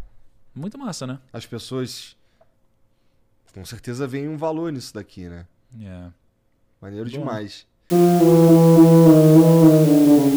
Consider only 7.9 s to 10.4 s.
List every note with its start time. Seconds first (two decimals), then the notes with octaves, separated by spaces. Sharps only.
7.91 F3
8.20 E3
8.49 E3
8.77 E3
9.06 D#3
9.35 E3
9.63 D#3
9.85 D3
10.06 D3
10.17 C#3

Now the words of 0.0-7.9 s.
Muito massa, né? As pessoas com certeza veem um valor nisso daqui, né? É. Maneiro Bom. demais.